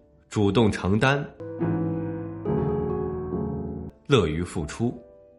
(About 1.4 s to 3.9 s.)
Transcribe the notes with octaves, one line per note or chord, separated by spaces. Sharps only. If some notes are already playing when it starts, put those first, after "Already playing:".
Already playing: G#2 E3 B4
A1 G#2 E3 B3
E1 D2 C#3 F#3 A3 G#4
F#4
G#4
F#4
E1 D2 C#3 F#3 A3 G#4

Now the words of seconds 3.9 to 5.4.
乐于付出。